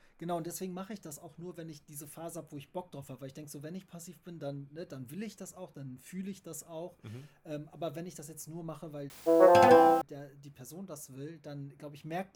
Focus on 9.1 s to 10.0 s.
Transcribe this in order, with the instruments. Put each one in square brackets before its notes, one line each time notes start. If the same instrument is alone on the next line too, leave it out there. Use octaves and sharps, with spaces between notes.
[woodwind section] E3
F#3
F3
[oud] C4
B3
[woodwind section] E3 [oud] C4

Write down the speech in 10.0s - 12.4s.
der, die Person das will, dann, glaube ich, merkt